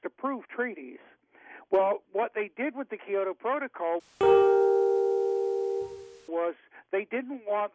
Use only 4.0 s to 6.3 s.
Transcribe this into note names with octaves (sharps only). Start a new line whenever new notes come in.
G4 A#4